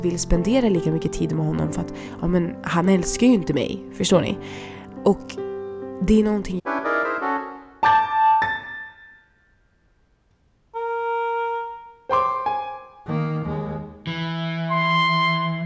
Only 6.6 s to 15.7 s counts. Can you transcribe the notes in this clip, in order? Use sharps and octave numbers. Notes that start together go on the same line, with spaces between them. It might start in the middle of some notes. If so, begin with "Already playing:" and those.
C#4 D4 E4 G4 B4 C#5
D#4 E4 G#4 A#4 D5
E4 G#4 A#4 C5 E5
C#4 F#4 A4
A5 D6 G6 A6
A6
A#4
C5 G5 C6 D6
G#5
D#3 A#3
D#2 G#3
E3
C6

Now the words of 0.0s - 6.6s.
vill spendera lika mycket tid med honom för att ja, men, han älskar ju inte mig. Förstår ni? Och det är någonting